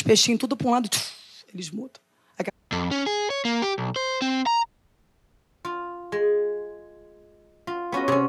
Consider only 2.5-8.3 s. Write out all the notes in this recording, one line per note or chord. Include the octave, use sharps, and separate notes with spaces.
F2
C#4
G#4
C#5
A#3
G4
B1
C5
C4
A#5
F4
G#3
F4
B3 C#4 F#4 D#5
C3 C#4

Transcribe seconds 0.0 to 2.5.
peixinhos tudo para um lado. Eles mudam. Daqui